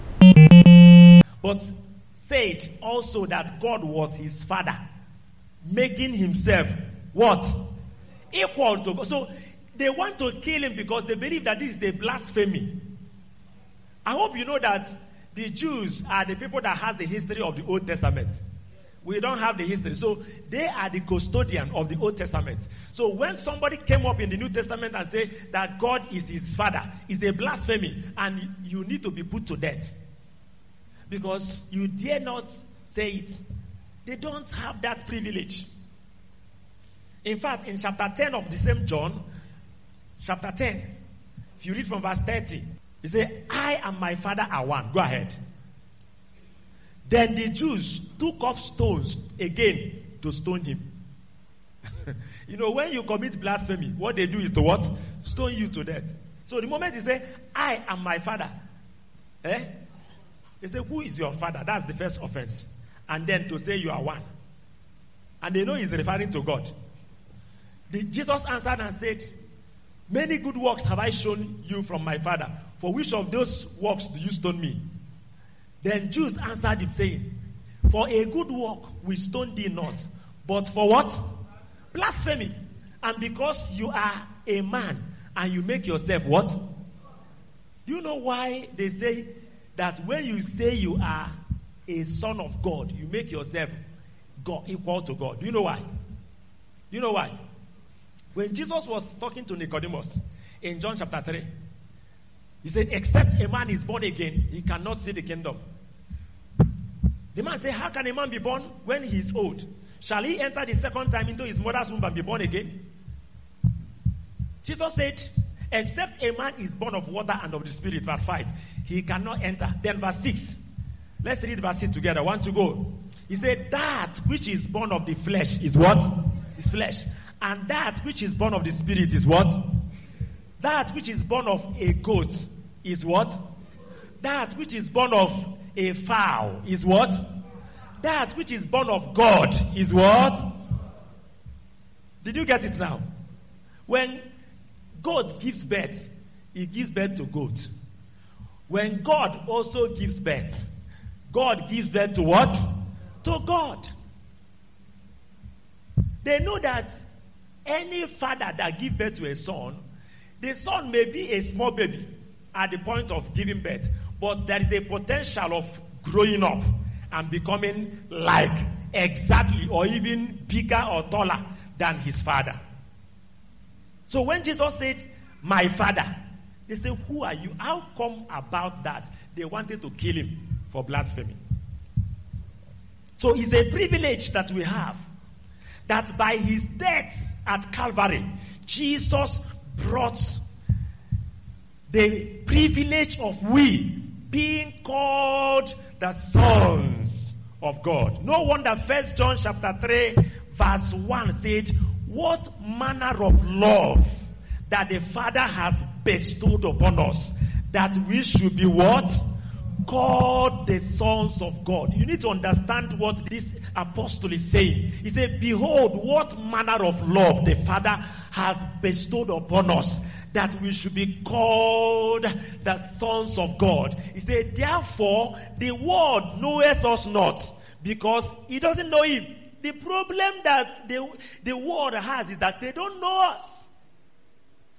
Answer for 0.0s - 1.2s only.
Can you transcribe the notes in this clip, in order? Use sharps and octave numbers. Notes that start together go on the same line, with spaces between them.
F#3
D#3
F3
F3